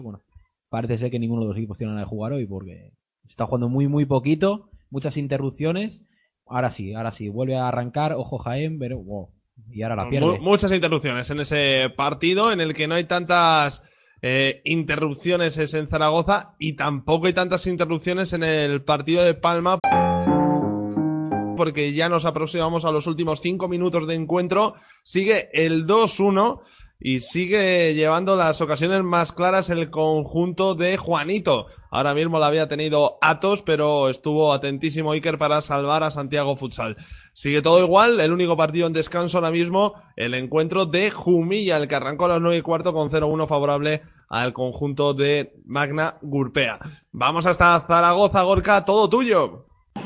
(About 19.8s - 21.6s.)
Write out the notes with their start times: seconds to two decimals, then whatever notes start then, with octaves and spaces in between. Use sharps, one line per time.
19.84 G5
19.92 F2 G#5
20.27 D3 F3
20.62 G#2
20.96 D#3
21.31 G#2 G5